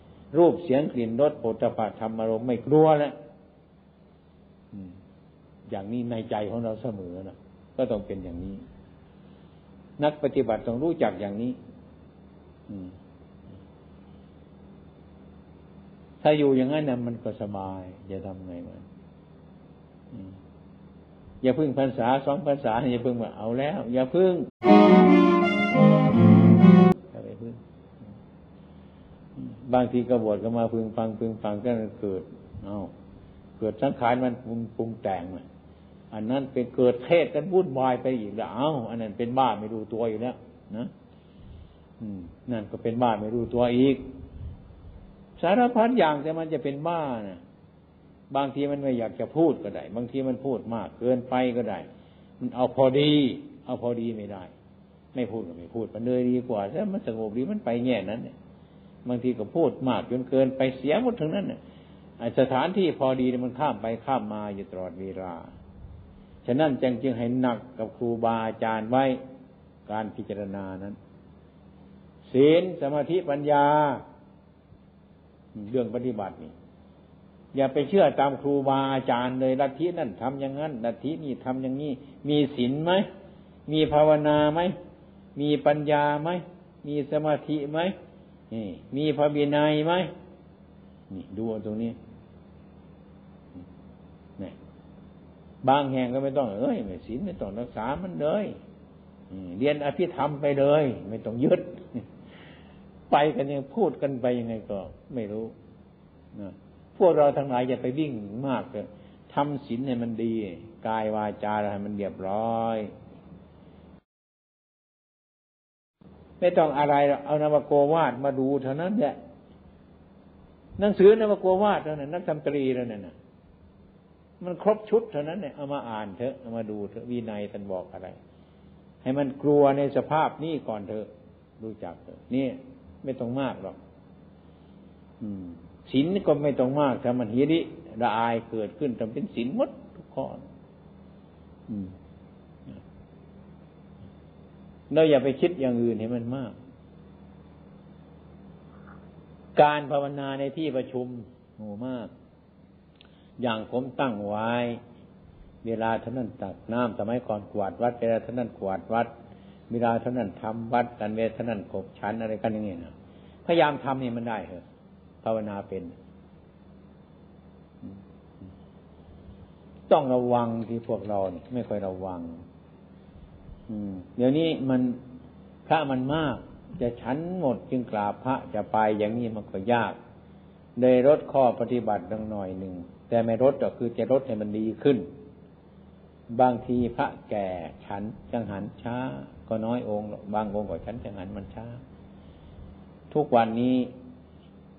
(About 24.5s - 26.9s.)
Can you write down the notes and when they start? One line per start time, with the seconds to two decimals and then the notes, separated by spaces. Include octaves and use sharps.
24.64 F#3 G#3 A#3 D#4 F#4 G#4
25.05 D4 F4
25.38 G#3 F5
25.73 D#3 G#3 C4
26.11 A2 F3 A#3 C#4
26.57 F3 G3 F#4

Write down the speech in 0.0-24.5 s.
รูปเสียงกลิ่นรสโผฏฐะธรรมอารมณ์ไม่กลัวแล้วอย่างนี้ในใจของเราเสมอนะก็ต้องเป็นอย่างนี้นักปฏิบัติต้องรู้จักอย่างนี้ถ้าอยู่อย่างนั้นนะมันก็สบายจะทำไงมันอย่าพึ่งภาษาสองภาษาอย่าพึ่งว่าเอาแล้ว อย่าพึ่ง